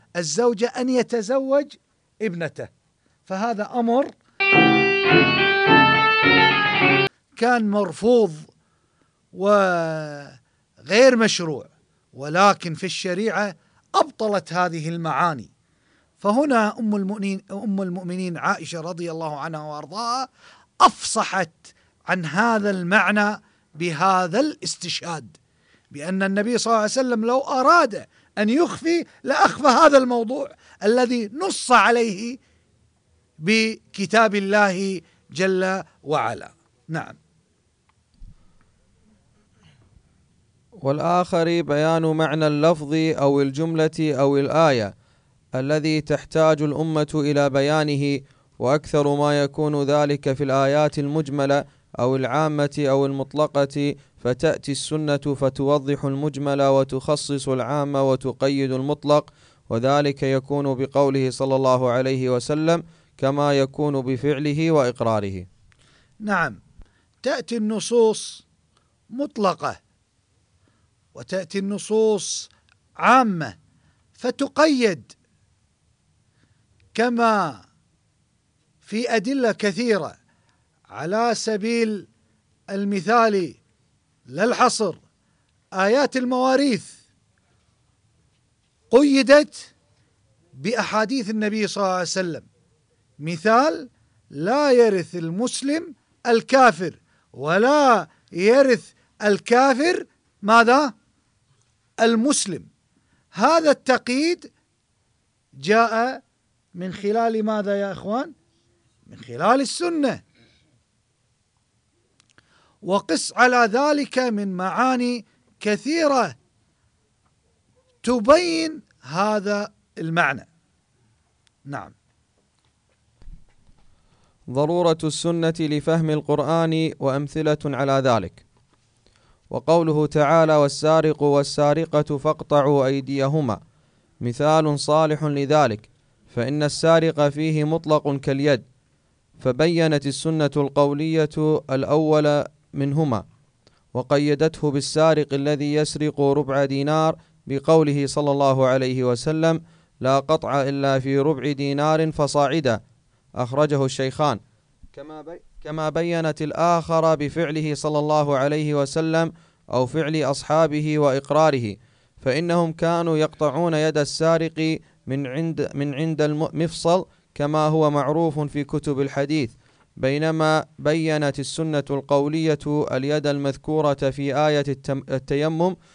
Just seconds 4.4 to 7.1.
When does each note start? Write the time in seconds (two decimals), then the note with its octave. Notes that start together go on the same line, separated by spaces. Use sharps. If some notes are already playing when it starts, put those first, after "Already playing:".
Already playing: G4
4.52 D2 C#3 E3
5.05 F4
5.09 F2 C#3 F3 A3 F#4
5.38 G4
5.66 F2 C#3 F3 A3 A4
5.95 A4
6.23 F#2 C#3 F#3 A#4
6.38 A4
6.51 G#4
6.66 G#4
6.74 G4
6.80 C#3 F#3 F#4
6.90 G4